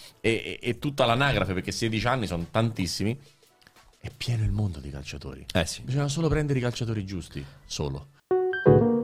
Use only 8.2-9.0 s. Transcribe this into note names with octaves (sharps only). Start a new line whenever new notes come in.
F#4
G6
C2 A2 D3 F#4 G#4 B4
A#3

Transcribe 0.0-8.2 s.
e- e tutta l'anagrafe, perché 16 anni sono tantissimi, è pieno il mondo di calciatori. Eh sì. Bisogna solo prendere i calciatori giusti, solo.